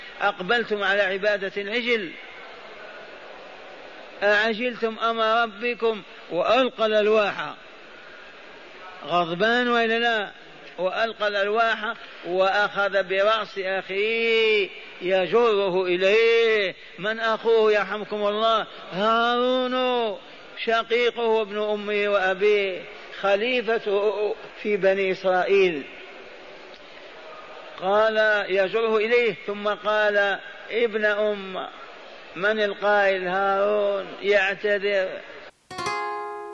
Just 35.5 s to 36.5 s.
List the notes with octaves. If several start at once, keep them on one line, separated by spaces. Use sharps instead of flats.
F#4
F4
G#4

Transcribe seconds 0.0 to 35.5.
أقبلتم على عبادة العجل. أعجلتم أمر ربكم وألقى الألواح. غضبان وإلا لا؟ وألقى الألواح وأخذ برأس أخيه يجره إليه. من أخوه يرحمكم الله؟ هارون شقيقه وابن أمه وأبيه خليفته في بني إسرائيل. قال يجره إليه ثم قال ابن أم من القائل؟ هارون يعتذر.